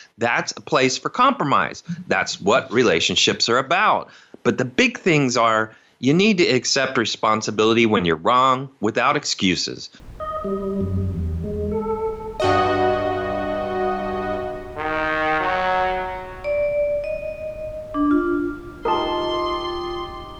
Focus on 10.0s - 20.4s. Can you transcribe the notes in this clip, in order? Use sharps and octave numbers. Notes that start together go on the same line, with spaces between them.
D#5
G3
F#2
E2
G#3
A4
G2 F#4 D#5
D#3
F#3
D5
D#5
D4
F4
D#4 F4 G4 A#4 A5 C6